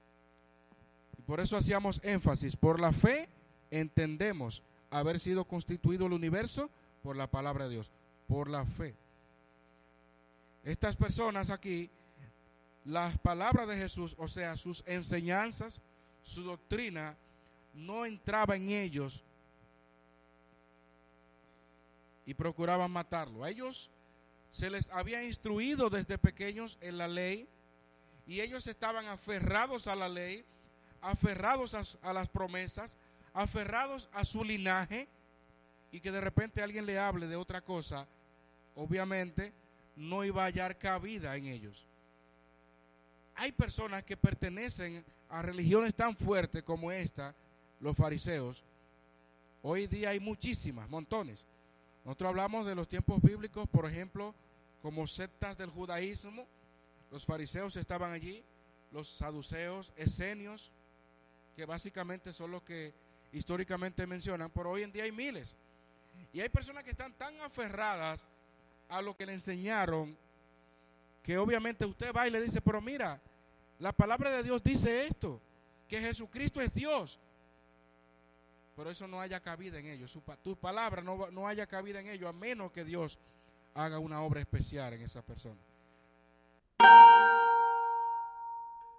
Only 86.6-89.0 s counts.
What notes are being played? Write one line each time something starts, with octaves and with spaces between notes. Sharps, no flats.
A#4 G5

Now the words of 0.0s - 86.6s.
Y por eso hacíamos énfasis, por la fe entendemos haber sido constituido el universo por la palabra de Dios, por la fe. Estas personas aquí, las palabras de Jesús, o sea, sus enseñanzas, su doctrina, no entraba en ellos y procuraban matarlo. A ellos se les había instruido desde pequeños en la ley y ellos estaban aferrados a la ley, aferrados a, a, las promesas, aferrados a su linaje y que de repente alguien le hable de otra cosa, obviamente no iba a hallar cabida en ellos. Hay personas que pertenecen a religiones tan fuertes como esta, los fariseos. Hoy día hay muchísimas, montones nosotros hablamos de los tiempos bíblicos, por ejemplo, como sectas del judaísmo. Los fariseos estaban allí, los saduceos, esenios, que básicamente son los que históricamente mencionan, pero hoy en día hay miles. Y hay personas que están tan aferradas a lo que le enseñaron que obviamente usted va y le dice, pero mira, la palabra de Dios dice esto, que Jesucristo es Dios pero eso no haya cabida en ellos. tu palabra no, no haya cabida en ellos, a menos que Dios haga una obra especial en esa persona.